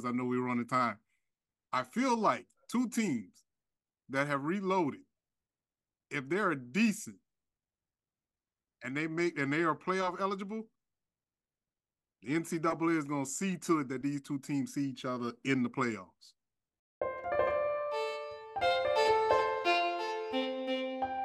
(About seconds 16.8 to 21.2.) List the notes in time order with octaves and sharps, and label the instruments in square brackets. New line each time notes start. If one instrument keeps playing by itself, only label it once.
[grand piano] C5
F5
D5
C5
D5
[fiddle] A4
[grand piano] G5
[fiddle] C5 [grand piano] F5
[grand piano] D5
[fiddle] A4
[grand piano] A4
[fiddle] A4 [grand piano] C5
[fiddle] F4
A4
C4
C4
[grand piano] G5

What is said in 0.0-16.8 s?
I know we were on the time. I feel like two teams that have reloaded, if they're decent and they make and they are playoff eligible, the NCAA is going to see to it that these two teams see each other in the playoffs.